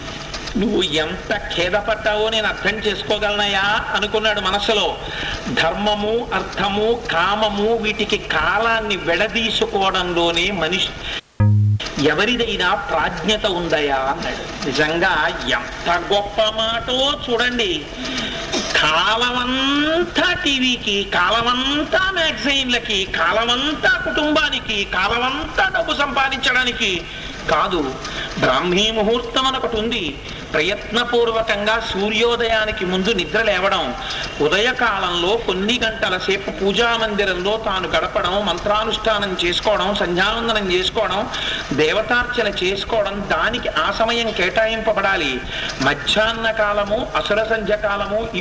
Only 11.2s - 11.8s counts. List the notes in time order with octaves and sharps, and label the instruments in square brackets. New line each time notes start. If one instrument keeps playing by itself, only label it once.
[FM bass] G#2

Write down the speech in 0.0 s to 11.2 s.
నువ్వు ఎంత ఖేదపడ్డావో నేను అర్థం చేసుకోగలనయా అనుకున్నాడు మనసులో. ధర్మము అర్థము కామము వీటికి కాలాన్ని విడదీసుకోవడంలోనే మనిషి